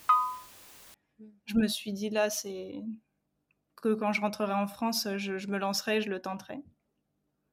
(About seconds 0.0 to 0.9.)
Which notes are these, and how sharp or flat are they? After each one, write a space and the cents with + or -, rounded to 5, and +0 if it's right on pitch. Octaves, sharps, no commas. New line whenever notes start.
B5 +35 D#6 +0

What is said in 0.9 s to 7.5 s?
Mm. Je me suis dit là, c'est que quand je rentrerai en France, je, je me lancerai, je le tenterai.